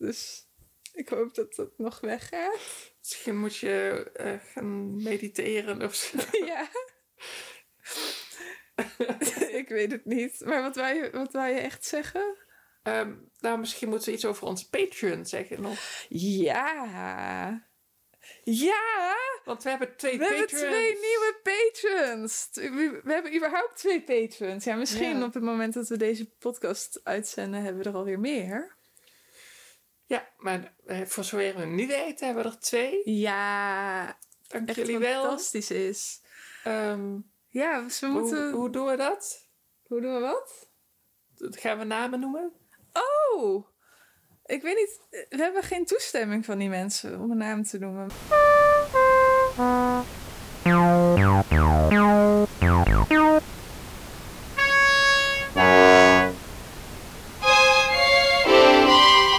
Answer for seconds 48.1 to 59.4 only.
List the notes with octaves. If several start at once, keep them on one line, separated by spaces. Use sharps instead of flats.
D5
C5
B3
F3
G2
D#2
G#3
F2
G#1
D#4
C#5
F#2 B4 C#5
C5 G#5 D#6
C#5 F5 C7
C4 D4 E4 G4 A4
G4 B5 C6